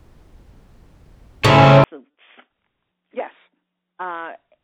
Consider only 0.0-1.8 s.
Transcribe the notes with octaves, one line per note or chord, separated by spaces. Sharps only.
C#3 A3 C#4 E4 A4 C5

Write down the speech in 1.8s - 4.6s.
suits. yes, Uh,